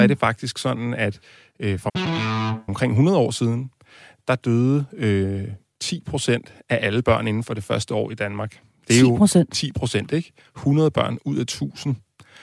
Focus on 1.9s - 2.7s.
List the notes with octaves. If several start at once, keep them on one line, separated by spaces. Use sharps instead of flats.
F#3
E3
A2